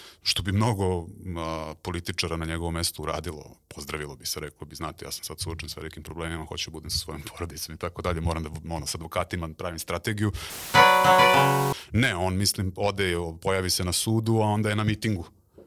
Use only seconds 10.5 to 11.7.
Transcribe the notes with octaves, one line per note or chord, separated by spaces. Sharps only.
F#3 B4 D5
F#3
B4 D5
C#3